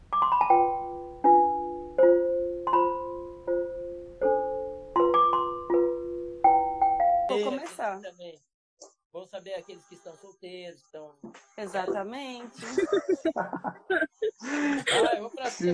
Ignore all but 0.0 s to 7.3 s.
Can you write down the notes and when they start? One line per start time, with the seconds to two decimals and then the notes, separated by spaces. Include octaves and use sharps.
0.13 D6
0.22 C6
0.32 B5
0.41 A5
0.50 F4 B4 G5
1.24 D4 F4 B4
1.98 F4 C5
2.67 C6
2.73 F4 C5 B5
3.47 F4 C5
4.22 D4 A4 C5
4.96 F4 B4 C6
5.14 D6
5.33 C6
5.70 F4 B4
6.44 E4 B4 G5
6.82 G5
7.00 F5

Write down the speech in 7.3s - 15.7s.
vou começar. Também. Bom saber aqueles que estão solteiros, que estão. Exatamente. Ah, eu vou pra cima.